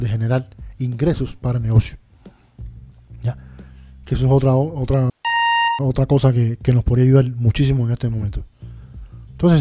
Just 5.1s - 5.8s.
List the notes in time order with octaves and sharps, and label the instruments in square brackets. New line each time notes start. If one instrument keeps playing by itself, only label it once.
[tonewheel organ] A#5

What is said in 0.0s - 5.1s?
de generar ingresos para el negocio. ¿Ya? Que eso es otra, otra,